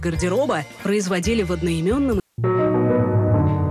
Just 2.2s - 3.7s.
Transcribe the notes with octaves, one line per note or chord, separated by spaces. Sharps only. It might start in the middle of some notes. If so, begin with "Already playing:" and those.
A#2
B2 F#3
D#4
A#2
B2
A2 B3
G#2
F#3
G#2
D#4
F2
F#2 D3